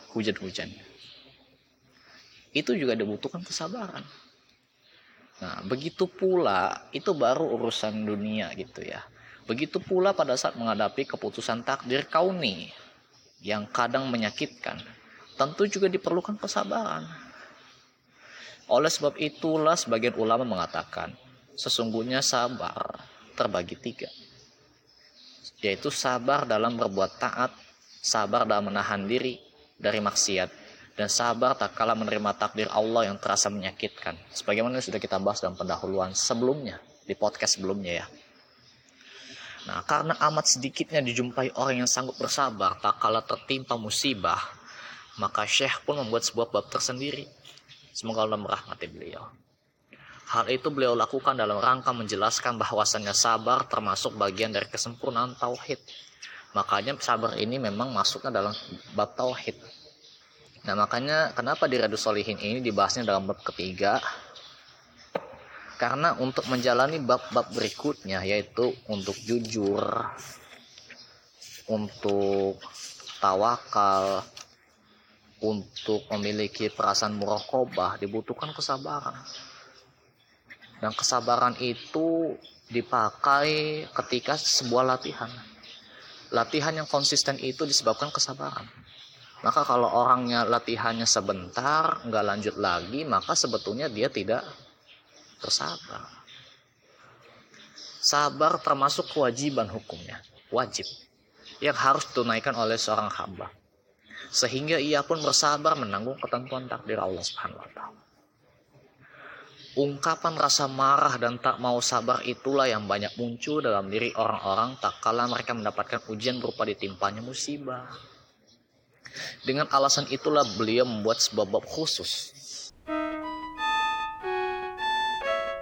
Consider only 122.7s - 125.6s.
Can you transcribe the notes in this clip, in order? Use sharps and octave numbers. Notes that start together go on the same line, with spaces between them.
D#4 E5
B5
A5 D#6
F#4 G#5
A5
C#5 E5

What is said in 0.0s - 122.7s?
hujan-hujan. Itu juga dibutuhkan kesabaran nah begitu pula itu baru urusan dunia gitu ya. Begitu pula pada saat menghadapi keputusan takdir kauni yang kadang menyakitkan tentu juga diperlukan kesabaran. Oleh sebab itulah sebagian ulama mengatakan sesungguhnya sabar terbagi tiga. Yaitu sabar dalam berbuat taat sabar dalam menahan diri dari maksiat dan sabar tak kala menerima takdir Allah yang terasa menyakitkan sebagaimana sudah kita bahas dalam pendahuluan sebelumnya di podcast sebelumnya ya Nah, karena amat sedikitnya dijumpai orang yang sanggup bersabar tak kala tertimpa musibah, maka Syekh pun membuat sebuah bab tersendiri. Semoga Allah merahmati beliau. Hal itu beliau lakukan dalam rangka menjelaskan bahwasannya sabar termasuk bagian dari kesempurnaan tauhid. Makanya sabar ini memang masuknya dalam bab tauhid. Nah makanya kenapa di Radu Solihin ini dibahasnya dalam bab ketiga karena untuk menjalani bab-bab berikutnya yaitu untuk jujur untuk tawakal untuk memiliki perasaan murokobah dibutuhkan kesabaran dan kesabaran itu dipakai ketika sebuah latihan. Latihan yang konsisten itu disebabkan kesabaran. Maka kalau orangnya latihannya sebentar, nggak lanjut lagi, maka sebetulnya dia tidak bersabar. Sabar termasuk kewajiban hukumnya, wajib yang harus ditunaikan oleh seorang hamba. Sehingga ia pun bersabar menanggung ketentuan takdir Allah Subhanahu wa taala. Ungkapan rasa marah dan tak mau sabar itulah yang banyak muncul dalam diri orang-orang tak kala mereka mendapatkan ujian berupa ditimpanya musibah. Dengan alasan itulah beliau membuat sebuah bab khusus